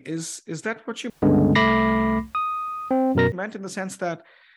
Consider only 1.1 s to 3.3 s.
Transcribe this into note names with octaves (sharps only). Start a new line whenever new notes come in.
C#2 G2 D3 G#3 B3 C#4
C2 A3 B5 D6 A#6 C7
D#6
C4
F#2 B2 A#4 A#6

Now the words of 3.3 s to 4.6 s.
meant in the sense that